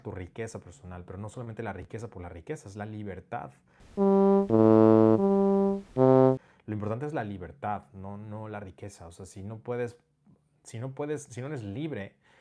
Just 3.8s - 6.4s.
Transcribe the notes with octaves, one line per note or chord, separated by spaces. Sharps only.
G3
A2
G3
C3